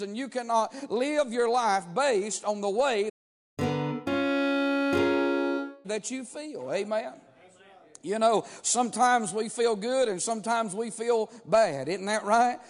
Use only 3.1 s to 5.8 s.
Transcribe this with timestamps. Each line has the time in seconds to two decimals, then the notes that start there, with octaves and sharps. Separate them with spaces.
3.59 D3 B3 A#4
4.07 C#4 F4
4.93 F4 G#4 A#4